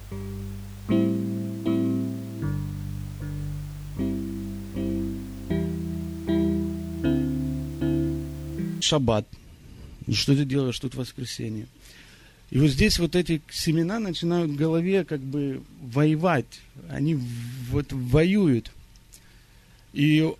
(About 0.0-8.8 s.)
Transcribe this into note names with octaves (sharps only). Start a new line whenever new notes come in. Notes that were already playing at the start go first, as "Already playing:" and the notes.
Already playing: G1 G2
G1 G2 G3
A2 G3 C4 E4
A2 G3 C4 E4
G1 G2 D3
G1 G2 D3
G1 G2 G3 C4 E4
G1 G2 G3 C4 E4
E2 E3 G3 E4
E2 E3 G3 E4
D2 D3 C4 E4
D2 D3 C4 E4
E3 G3